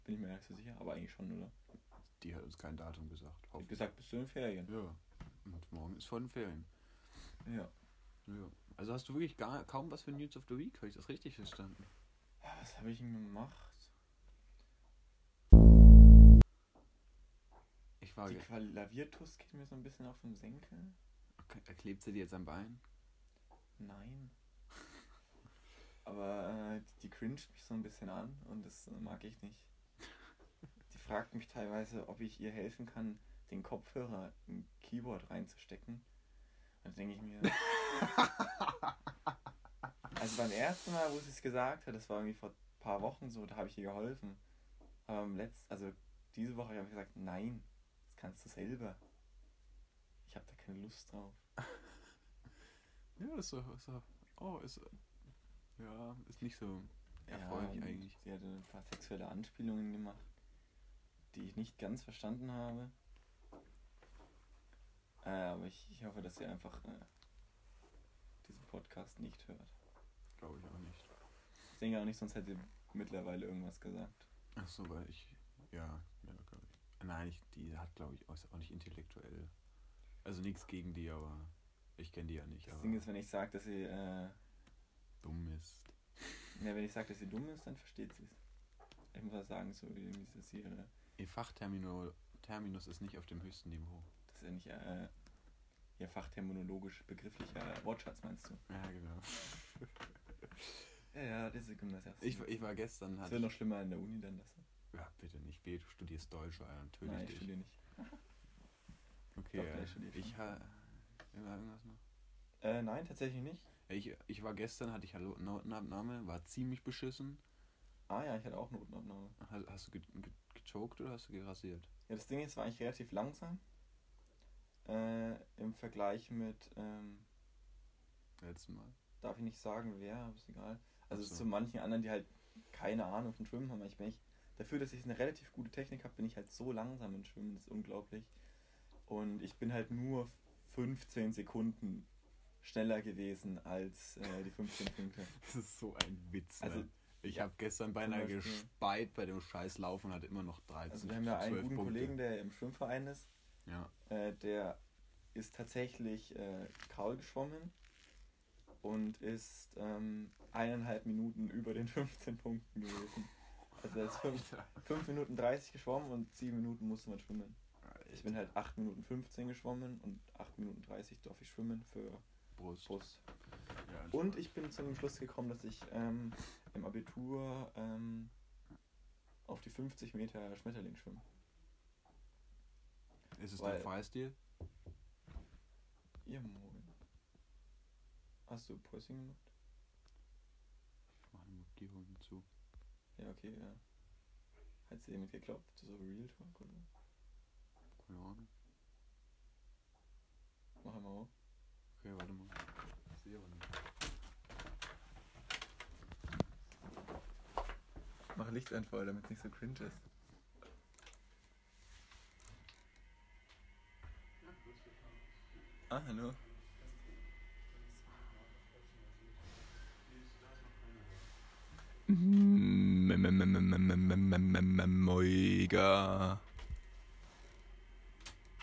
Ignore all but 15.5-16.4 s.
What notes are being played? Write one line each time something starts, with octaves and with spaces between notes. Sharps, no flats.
A1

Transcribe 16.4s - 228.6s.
Ich war. Die Klaviertuss geht mir so ein bisschen auf den Senkel. Okay, klebt sie dir jetzt am Bein? Nein. Aber äh, die cringet mich so ein bisschen an und das mag ich nicht. Die fragt mich teilweise, ob ich ihr helfen kann, den Kopfhörer im Keyboard reinzustecken. Und dann denke ich mir. Also beim ersten Mal, wo sie es gesagt hat, das war irgendwie vor ein paar Wochen so, da habe ich ihr geholfen. Aber im letzten, also diese Woche habe ich gesagt, nein, das kannst du selber. Ich habe da keine Lust drauf. ja, ist so, ist so, oh, ist, ja, ist nicht so erfreulich ja, eigentlich. Sie hatte ein paar sexuelle Anspielungen gemacht, die ich nicht ganz verstanden habe. Äh, aber ich, ich hoffe, dass sie einfach äh, diesen Podcast nicht hört. Glaube ich auch nicht. Ich denke auch nicht, sonst hätte sie mittlerweile irgendwas gesagt. Ach so, weil ich, ja, ja, glaube ich. Nein, ich, die hat, glaube ich, auch nicht intellektuell. Also nichts gegen die, aber ich kenne die ja nicht. Das Ding ist, wenn ich sage, dass sie äh, dumm ist. Ja, wenn ich sage, dass sie dumm ist, dann versteht sie es. Ich muss was sagen, so wie das hier. Äh, ihr Fachterminus ist nicht auf dem höchsten Niveau. Das ist ja nicht äh, ihr fachterminologisch begrifflicher Wortschatz, meinst du? Ja, genau. ja, ja, das ist das erste. Ich, ich war gestern. Das wird noch schlimmer in der Uni dann, das. Ja, bitte nicht. B, du studierst Deutsch, Alter. Natürlich. Nein, ich studiere nicht. okay, Doch, ich, ich ha, irgendwas noch? Äh, nein, tatsächlich nicht. Ich, ich war gestern, hatte ich Notenabnahme, war ziemlich beschissen. Ah ja, ich hatte auch Notenabnahme. Hast, hast du ge, ge, gechoked oder hast du gerasiert? Ja, das Ding ist, war eigentlich relativ langsam. Äh, Im Vergleich mit. Ähm, Letzten Mal. Darf ich nicht sagen, wer, aber ist egal. Also so. zu manchen anderen, die halt keine Ahnung von Schwimmen haben. Ich bin ich, dafür, dass ich eine relativ gute Technik habe, bin ich halt so langsam im Schwimmen. Das ist unglaublich. Und ich bin halt nur 15 Sekunden schneller gewesen als äh, die 15 Punkte. Das ist so ein Witz. Also, ne? ich ja, habe gestern beinahe gespeit bei dem scheiß Laufen und hatte immer noch 13. Also wir haben ja einen guten Punkte. Kollegen, der im Schwimmverein ist. Ja. Äh, der ist tatsächlich äh, Kraul geschwommen und ist ähm, eineinhalb Minuten über den 15 Punkten gewesen. Also er ist 5 Minuten 30 geschwommen und 7 Minuten musste man schwimmen. Alter. Ich bin halt 8 Minuten 15 geschwommen und 8 Minuten 30 darf ich schwimmen für Brust. Brust. Ja, und ich bin zu dem Schluss gekommen, dass ich ähm, im Abitur ähm, auf die 50 Meter Schmetterling schwimme. Ist es Weil, dein Freistil? Ja, morgen. Hast du Päuschen gemacht? Ich mache eine Markierung zu. Ja, okay, ja. Hat sie jemand geklopft? So Real Talk oder? Keine Ahnung. Mach mal auf. Okay, warte mal. Ich sehe aber nicht. Mach Licht einfach, damit es nicht so cringe ist. Ah, hallo. Moiga.